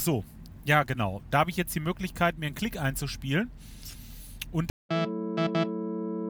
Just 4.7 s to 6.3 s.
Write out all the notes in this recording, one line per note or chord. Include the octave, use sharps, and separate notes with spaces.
E3 F#3 A3 E4 A4
E3
E3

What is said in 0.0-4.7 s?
so, ja genau, da habe ich jetzt die Möglichkeit, mir einen Klick einzuspielen. Und